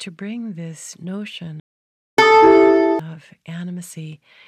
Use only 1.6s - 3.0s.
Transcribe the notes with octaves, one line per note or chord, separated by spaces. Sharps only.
A4 A5 D#6
E4 G4 E5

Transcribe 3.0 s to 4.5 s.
of animacy